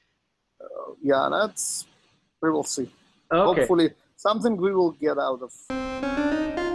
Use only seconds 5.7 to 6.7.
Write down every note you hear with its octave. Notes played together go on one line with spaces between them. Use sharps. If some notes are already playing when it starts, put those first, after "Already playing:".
Already playing: C4
C#4
D4
D#4
F4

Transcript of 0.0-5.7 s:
Uh, yeah, that's we will see. Okay. Hopefully, something we will get out of